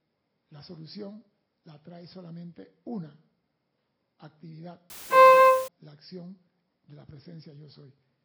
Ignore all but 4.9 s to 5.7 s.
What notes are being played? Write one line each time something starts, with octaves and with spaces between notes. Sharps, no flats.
C5